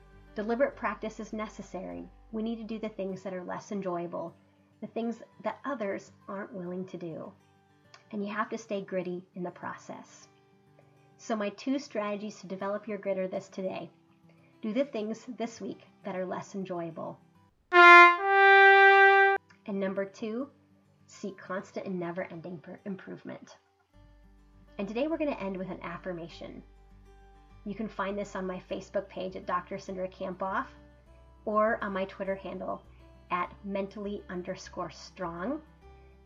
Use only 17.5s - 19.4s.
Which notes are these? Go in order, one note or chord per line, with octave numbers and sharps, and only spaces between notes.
F4
G4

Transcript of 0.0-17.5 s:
deliberate practice is necessary. We need to do the things that are less enjoyable, the things that others aren't willing to do. And you have to stay gritty in the process. So, my two strategies to develop your grit are this today do the things this week that are less enjoyable.